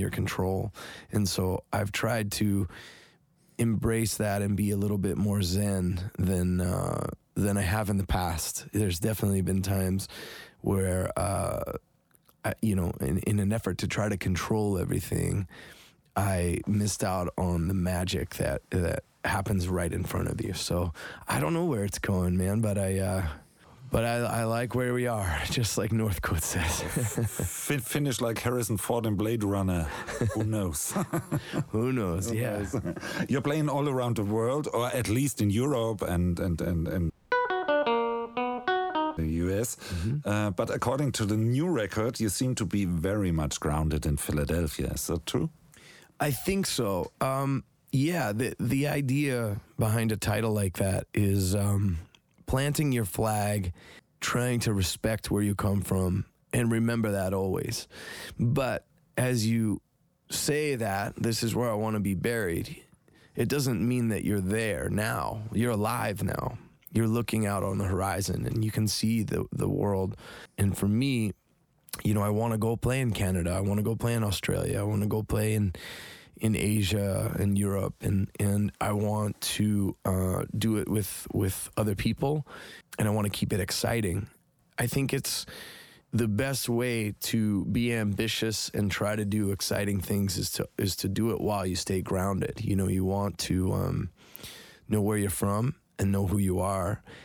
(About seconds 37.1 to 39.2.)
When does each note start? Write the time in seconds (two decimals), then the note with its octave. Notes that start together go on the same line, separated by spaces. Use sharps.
37.32 B4
37.50 F#4
37.68 D4
37.87 A#3
38.37 B3
38.68 F#4
38.95 D#4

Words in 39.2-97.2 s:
the US. Mm -hmm. uh, but according to the new record, you seem to be very much grounded in Philadelphia. Is that true? I think so. Um, yeah. The the idea behind a title like that is um, planting your flag trying to respect where you come from and remember that always. But as you say that, this is where I want to be buried, it doesn't mean that you're there now. You're alive now. You're looking out on the horizon and you can see the, the world. And for me, you know, I want to go play in Canada. I want to go play in Australia. I want to go play in in Asia and Europe, and and I want to uh, do it with with other people, and I want to keep it exciting. I think it's the best way to be ambitious and try to do exciting things is to is to do it while you stay grounded. You know, you want to um, know where you're from and know who you are,